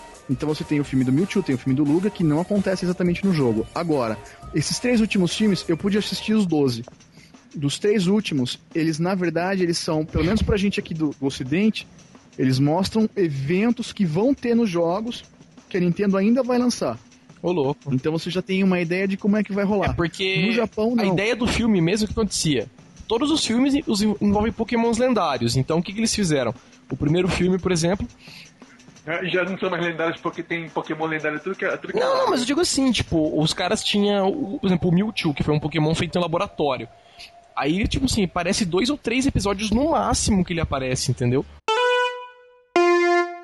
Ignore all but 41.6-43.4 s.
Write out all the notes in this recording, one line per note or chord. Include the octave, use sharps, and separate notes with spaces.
A4
B4
F4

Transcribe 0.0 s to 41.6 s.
Então você tem o filme do Mewtwo, tem o filme do Luga, que não acontece exatamente no jogo. Agora, esses três últimos filmes, eu pude assistir os 12. Dos três últimos, eles na verdade, eles são, pelo menos pra gente aqui do, do ocidente, eles mostram eventos que vão ter nos jogos que a Nintendo ainda vai lançar. Ô, louco. Então você já tem uma ideia de como é que vai rolar. É porque No Japão, a não. ideia do filme mesmo o que acontecia. Todos os filmes os envolvem pokémons lendários. Então o que, que eles fizeram? O primeiro filme, por exemplo. Já não são mais lendários porque tem Pokémon lendário tudo que é- tudo que é Não, lado. não, mas eu digo assim, tipo, os caras tinham, o- por exemplo, o Mewtwo, que foi um Pokémon feito em laboratório. Aí, tipo assim, parece dois ou três episódios no máximo que ele aparece, entendeu?